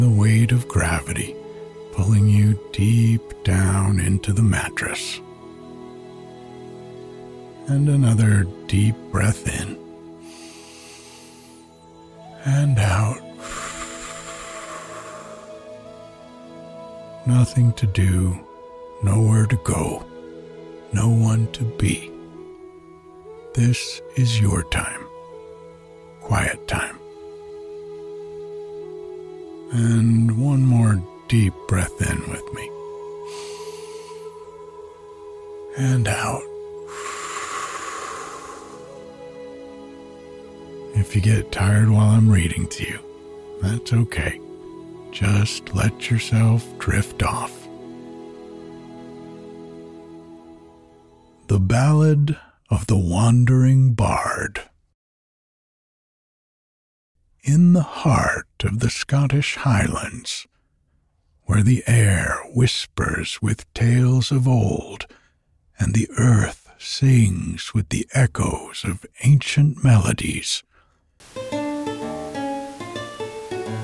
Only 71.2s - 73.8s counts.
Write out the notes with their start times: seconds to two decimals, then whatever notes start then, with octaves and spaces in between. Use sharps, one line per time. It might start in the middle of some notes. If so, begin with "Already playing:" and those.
71.36 C5
71.52 D4
71.86 A4
72.02 D#2
72.35 C#4
72.80 F4
72.96 D5
73.20 A4
73.51 F#4
73.66 A2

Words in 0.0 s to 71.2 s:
the weight of gravity pulling you deep down into the mattress. And another deep breath in and out. nothing to do, nowhere to go, no one to be. This is your time, quiet time. And one more deep breath in with me. And out. If you get tired while I'm reading to you, that's okay. Just let yourself drift off. The Ballad of the Wandering Bard. In the heart of the Scottish Highlands, where the air whispers with tales of old, and the earth sings with the echoes of ancient melodies,